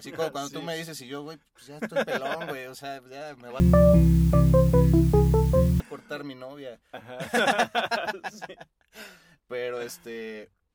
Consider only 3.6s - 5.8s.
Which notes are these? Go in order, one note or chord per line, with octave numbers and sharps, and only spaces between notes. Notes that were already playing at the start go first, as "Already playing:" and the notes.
Already playing: D2 C3 F3
D5
C2 C3 E3
C2 C3 E3 D5
C5
C2 C3 E3 B4
E4
C2 C3 E3 G#4
A4
D2 C3 F3 C5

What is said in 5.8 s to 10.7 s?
a cortar mi novia. Sí. Pero este,